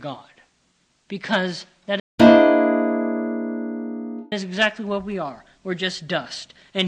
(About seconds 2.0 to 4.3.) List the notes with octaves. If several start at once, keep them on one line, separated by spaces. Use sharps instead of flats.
A#3 D4 E4 G#4 C5 D#5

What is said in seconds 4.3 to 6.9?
is exactly what we are. We're just dust, and